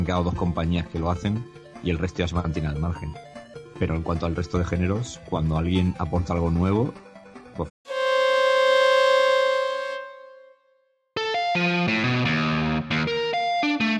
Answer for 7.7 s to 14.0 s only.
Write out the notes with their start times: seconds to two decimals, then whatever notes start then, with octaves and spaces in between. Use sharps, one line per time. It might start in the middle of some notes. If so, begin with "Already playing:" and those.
7.92 C5 C#5
11.17 A4
11.34 F5
11.55 F3
11.88 A2
12.04 B2
12.25 D#2
12.91 D#2
13.07 A#4
13.34 F5
13.63 D4
13.81 A3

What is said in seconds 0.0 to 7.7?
quedado dos compañías que lo hacen y el resto ya se mantiene al margen. Pero en cuanto al resto de géneros, cuando alguien aporta algo nuevo, pues